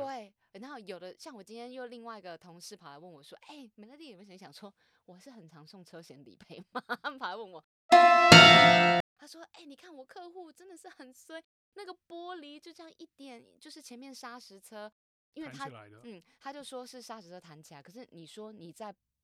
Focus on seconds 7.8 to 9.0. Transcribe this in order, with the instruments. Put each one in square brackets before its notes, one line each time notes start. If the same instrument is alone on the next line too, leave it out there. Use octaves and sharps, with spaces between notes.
[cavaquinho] F4 [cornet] E5
[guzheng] F3 [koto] F5 F#5 A#5